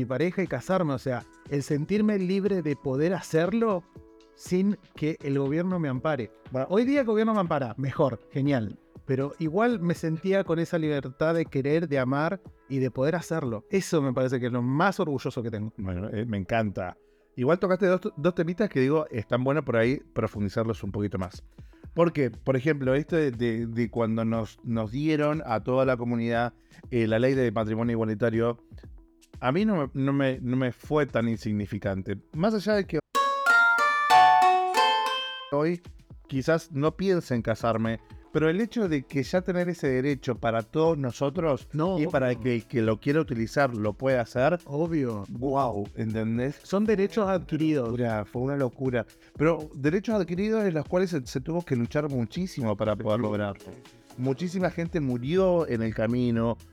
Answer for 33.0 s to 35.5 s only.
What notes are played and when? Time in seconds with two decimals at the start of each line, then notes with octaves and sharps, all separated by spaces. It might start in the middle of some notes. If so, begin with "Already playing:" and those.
33.15 C#5
33.46 F5 A#5
33.78 D5
34.10 F#5 A5 C#6
34.42 F#4
34.74 A4 C5
35.06 C5